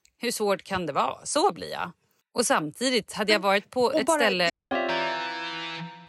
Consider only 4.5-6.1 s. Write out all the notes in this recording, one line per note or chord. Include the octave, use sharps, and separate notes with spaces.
C4 F4 G4 C#5 D5 E5
E3 A#5 G6 A6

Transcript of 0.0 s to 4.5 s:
Hur svårt kan det vara? Så blir jag. Och samtidigt hade jag varit på och ett bara- ställe...